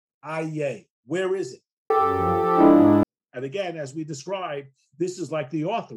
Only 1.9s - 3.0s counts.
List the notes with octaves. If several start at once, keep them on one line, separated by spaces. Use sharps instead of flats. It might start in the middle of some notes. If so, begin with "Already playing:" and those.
Already playing: G4 A4
F#2
F3
F3
G#3 D4 E4
G#2